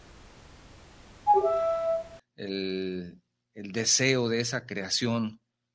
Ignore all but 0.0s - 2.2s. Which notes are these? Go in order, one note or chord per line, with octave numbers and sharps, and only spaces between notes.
G#5
G4
E5